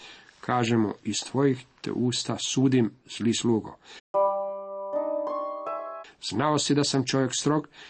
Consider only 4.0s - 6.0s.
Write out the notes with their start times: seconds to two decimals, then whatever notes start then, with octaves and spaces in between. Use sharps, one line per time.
4.14 G3
4.93 D4 D#4
5.27 C6 C#6
5.66 E5 G#5